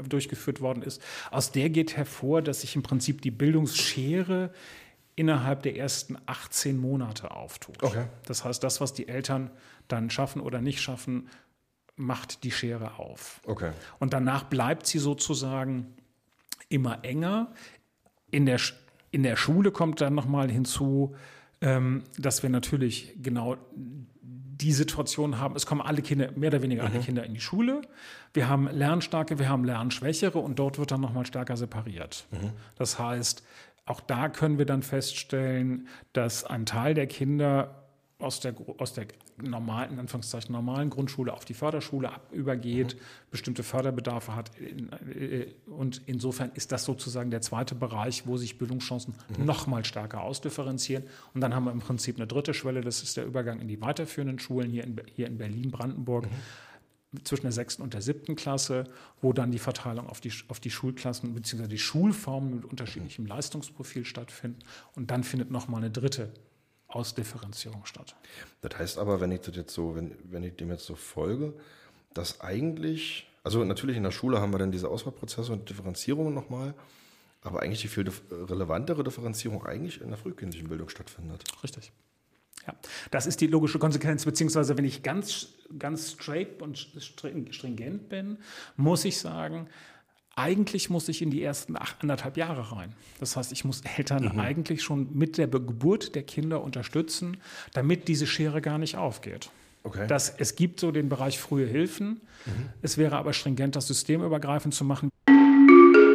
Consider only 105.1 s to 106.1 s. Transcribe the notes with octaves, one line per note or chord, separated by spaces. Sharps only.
C#4
F4
G#4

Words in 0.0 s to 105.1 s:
Äh, durchgeführt worden ist. Aus der geht hervor, dass sich im Prinzip die Bildungsschere innerhalb der ersten 18 Monate auftut. Okay. Das heißt, das, was die Eltern dann schaffen oder nicht schaffen, macht die Schere auf. Okay. Und danach bleibt sie sozusagen immer enger. In der, in der Schule kommt dann nochmal hinzu, ähm, dass wir natürlich genau die Situation haben, es kommen alle Kinder, mehr oder weniger alle mhm. Kinder in die Schule. Wir haben Lernstarke, wir haben Lernschwächere und dort wird dann nochmal stärker separiert. Mhm. Das heißt, auch da können wir dann feststellen, dass ein Teil der Kinder aus der, aus der normalen, in Anführungszeichen normalen Grundschule auf die Förderschule ab, übergeht, mhm. bestimmte Förderbedarfe hat. Äh, und insofern ist das sozusagen der zweite Bereich, wo sich Bildungschancen mhm. noch mal stärker ausdifferenzieren. Und dann haben wir im Prinzip eine dritte Schwelle, das ist der Übergang in die weiterführenden Schulen hier in, hier in Berlin, Brandenburg. Mhm zwischen der sechsten und der siebten Klasse, wo dann die Verteilung auf die, auf die Schulklassen bzw. die Schulformen mit unterschiedlichem Leistungsprofil stattfinden. Und dann findet nochmal eine dritte Ausdifferenzierung statt. Das heißt aber, wenn ich das jetzt so, wenn, wenn ich dem jetzt so folge, dass eigentlich, also natürlich in der Schule haben wir dann diese Auswahlprozesse und Differenzierungen nochmal, aber eigentlich die viel relevantere Differenzierung eigentlich in der frühkindlichen Bildung stattfindet. Richtig. Ja, das ist die logische Konsequenz, beziehungsweise wenn ich ganz, ganz straight und stringent bin, muss ich sagen, eigentlich muss ich in die ersten acht, anderthalb Jahre rein. Das heißt, ich muss Eltern mhm. eigentlich schon mit der Geburt der Kinder unterstützen, damit diese Schere gar nicht aufgeht. Okay. Das, es gibt so den Bereich frühe Hilfen. Mhm. Es wäre aber stringent, das systemübergreifend zu machen.